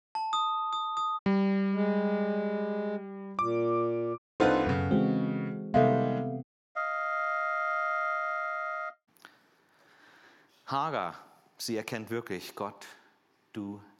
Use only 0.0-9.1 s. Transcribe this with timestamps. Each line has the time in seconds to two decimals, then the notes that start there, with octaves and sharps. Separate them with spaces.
0.15 A5
0.33 D#6
0.73 D#6
0.97 D#6
1.26 G3
1.73 G#3
3.39 A#2 D6
4.40 C2 D4 D#4 F4 A4 B4 C5 F#5
4.66 F#2 C#3 B3
4.91 E3 G#3 C4 F#4
5.74 C3 D#3 G3 G#3 B3 A4 E5 F5
6.76 D#5 F5